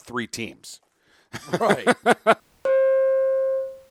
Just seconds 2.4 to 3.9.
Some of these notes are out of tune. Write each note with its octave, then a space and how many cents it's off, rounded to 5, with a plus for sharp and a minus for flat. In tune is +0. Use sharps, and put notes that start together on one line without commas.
C5 +30